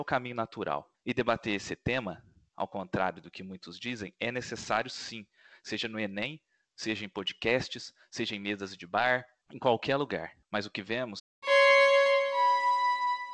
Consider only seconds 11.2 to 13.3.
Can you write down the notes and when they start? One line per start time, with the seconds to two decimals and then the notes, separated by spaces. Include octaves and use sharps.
11.44 C#5 C6
12.33 B5